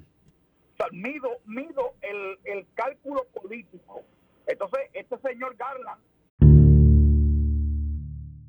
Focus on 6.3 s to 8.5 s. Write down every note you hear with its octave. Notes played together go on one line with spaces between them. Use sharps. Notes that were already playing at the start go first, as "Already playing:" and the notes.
D2 A2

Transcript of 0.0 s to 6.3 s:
O sea, mido, mido el, el cálculo político. Entonces, este señor Garland,